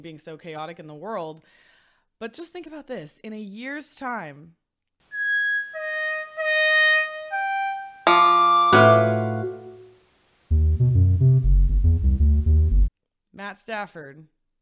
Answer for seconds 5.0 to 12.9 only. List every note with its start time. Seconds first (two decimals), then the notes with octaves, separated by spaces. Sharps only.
5.13 G#6
5.75 D#5
6.39 D#5
7.32 G5
8.07 F3 D6
8.72 A2 F4 F#4 B4 F#5
10.51 D#2
10.80 B2
10.95 F#2
11.20 C3
11.44 F#1
11.68 G1
11.84 E2
12.03 C2
12.19 D2
12.46 D#2
12.71 G1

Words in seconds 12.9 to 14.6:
Matt Stafford